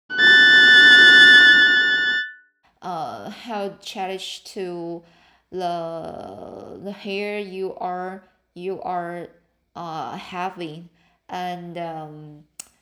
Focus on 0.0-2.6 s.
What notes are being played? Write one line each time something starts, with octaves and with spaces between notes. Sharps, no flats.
F#6 A6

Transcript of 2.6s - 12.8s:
uh, how challenge to the the hair you are you are uh, having. And um,